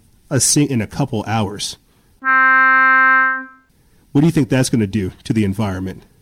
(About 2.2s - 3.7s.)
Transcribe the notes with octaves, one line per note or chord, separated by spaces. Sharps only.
C4